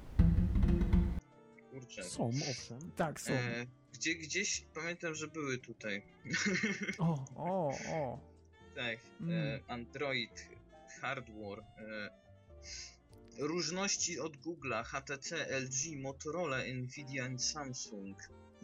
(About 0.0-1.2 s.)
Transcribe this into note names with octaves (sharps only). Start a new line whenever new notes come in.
E3
F3
G3
E3
F3
E3
F3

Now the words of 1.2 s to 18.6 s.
kurczę. Są, owszem. Tak, są. E, gdzie, gdzieś pamiętam, że były tutaj. O, o, o. Tak, Mm. e, Android, hardware, e, różności od Google'a, HTC, LG, Motorola, Nvidia i Samsung.